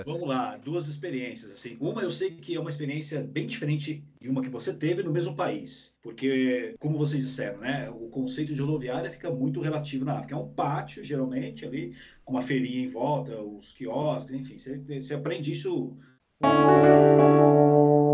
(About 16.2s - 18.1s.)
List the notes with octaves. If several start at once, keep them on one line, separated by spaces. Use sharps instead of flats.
D3 C#4 E4
F#4
E4
D4 F#4
E4 G4
C#4 E4